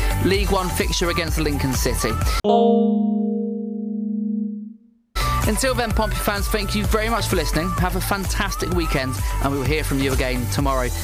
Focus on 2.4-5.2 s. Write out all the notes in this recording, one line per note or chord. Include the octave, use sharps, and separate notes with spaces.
G#3 A#3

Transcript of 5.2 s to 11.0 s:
Until then, Pompey fans, thank you very much for listening. Have a fantastic weekend, and we will hear from you again tomorrow